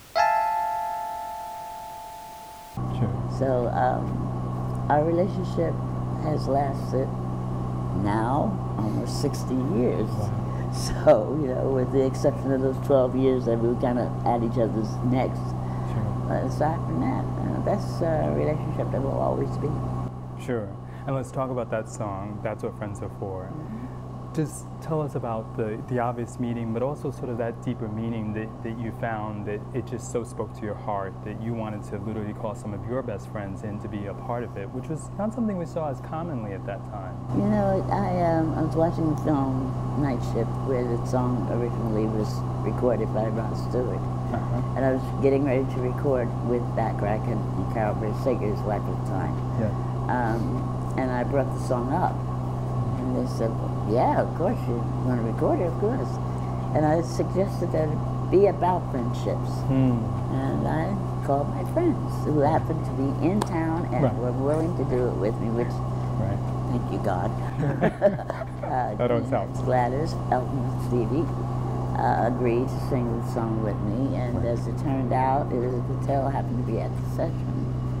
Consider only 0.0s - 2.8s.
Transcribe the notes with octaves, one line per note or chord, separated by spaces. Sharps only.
E5 F5 G#5 A5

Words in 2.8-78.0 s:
Sure. So um, our relationship has lasted now almost 60 years. Wow. So, you know, with the exception of those 12 years that we were kind of at each other's necks, aside from that, uh, that's a relationship that will always be. Sure. And let's talk about that song, That's What Friends Are For. Mm-hmm. Just tell us about the, the obvious meaning, but also sort of that deeper meaning that, that you found that it just so spoke to your heart that you wanted to literally call some of your best friends in to be a part of it, which was not something we saw as commonly at that time. You know, I, um, I was watching the film Night Shift where the song originally was recorded by Rod Stewart. And I was getting ready to record with Bacharach and, and Carole wife at the time. Yeah. Um, and I brought the song up. And they said, well, yeah, of course, you want to record it, of course. And I suggested that it be about friendships. Hmm. And I called my friends who happened to be in town and right. were willing to do it with me, which, right. thank you, God. uh, that helps. Gladys, Elton, Stevie, uh, agreed to sing the song with me, and right. as it turned out, Elizabeth Taylor happened to be at the session,